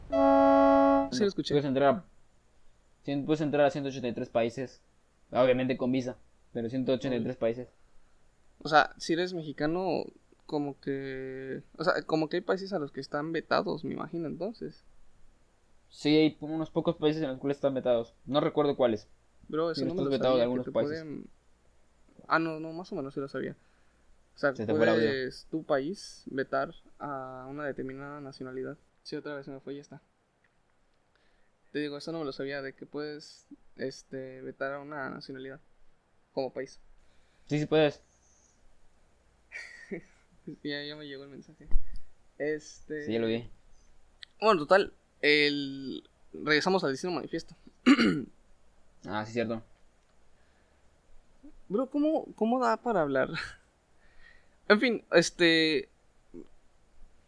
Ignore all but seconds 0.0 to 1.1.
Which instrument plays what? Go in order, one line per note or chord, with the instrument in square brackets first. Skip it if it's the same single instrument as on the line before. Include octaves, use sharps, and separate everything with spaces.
[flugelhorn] C#4 [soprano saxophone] E5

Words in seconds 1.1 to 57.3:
eso sí lo escuché. Puedes entrar, a, puedes entrar a 183 países. Obviamente con visa. Pero 183 países. O sea, si eres mexicano, como que. O sea, como que hay países a los que están vetados, me imagino, entonces. Sí, hay unos pocos países en los cuales están vetados. No recuerdo cuáles. Bro, eso Sí, no me lo vetado de sabía, que algunos países. pueden- Ah, no, no, más o menos sí lo sabía. O sea, Se puedes tu país vetar a una determinada nacionalidad. Sí, otra vez se me fue y ya está. Te digo, eso no me lo sabía, de que puedes este, vetar a una nacionalidad como país. Sí, sí puedes. Ya, ya me llegó el mensaje. Este... Sí, ya lo vi. Bueno, total, el... regresamos al destino manifiesto. Ah, sí, cierto. Bro, ¿cómo, cómo da para hablar? en fin, este...